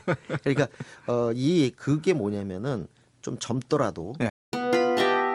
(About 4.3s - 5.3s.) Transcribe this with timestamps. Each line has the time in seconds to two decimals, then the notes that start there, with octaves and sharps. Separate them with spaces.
4.53 B3
4.73 F4 B5
4.97 G4 D#5 E5 A5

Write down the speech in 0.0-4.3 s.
네. 그러니까 어, 이 그게 뭐냐면은 좀 젊더라도 네.